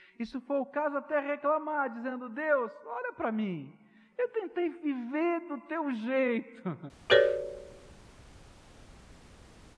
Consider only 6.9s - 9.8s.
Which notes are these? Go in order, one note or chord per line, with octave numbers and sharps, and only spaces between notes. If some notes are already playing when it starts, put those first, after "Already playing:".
F#4 G4 A4 B4 C#5 D5